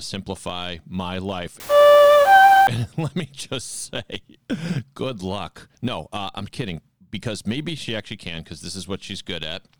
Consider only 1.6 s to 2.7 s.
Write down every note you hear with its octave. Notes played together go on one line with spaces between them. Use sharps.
D5
G5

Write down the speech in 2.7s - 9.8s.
And let me just say, good luck. No, uh, I'm kidding because maybe she actually can because this is what she's good at.